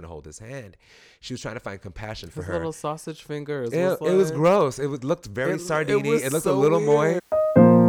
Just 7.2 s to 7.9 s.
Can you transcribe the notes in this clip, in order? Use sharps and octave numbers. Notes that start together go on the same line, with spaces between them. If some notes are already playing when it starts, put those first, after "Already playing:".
D#5
A#2 F3 A#3 C5